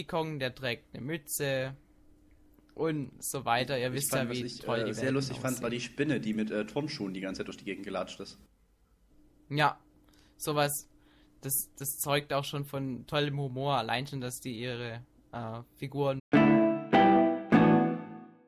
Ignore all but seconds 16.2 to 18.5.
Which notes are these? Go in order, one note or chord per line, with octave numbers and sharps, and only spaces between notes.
D3 A3 E4
G3 B3 E4 G4
A2 E3 B3 D4 F#4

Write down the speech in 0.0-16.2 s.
Kong, der trägt eine Mütze und so weiter. Ihr wisst fand, ja, wie ich, toll äh, die Sehr lustig aussehen. fand, war die Spinne, die mit äh, Turnschuhen die ganze Zeit durch die Gegend gelatscht ist. Ja, sowas, das, das zeugt auch schon von tollem Humor. Allein schon, dass die ihre äh, Figuren